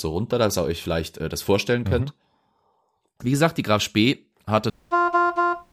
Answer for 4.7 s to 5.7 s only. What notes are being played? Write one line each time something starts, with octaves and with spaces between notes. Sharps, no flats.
F4
F4
F4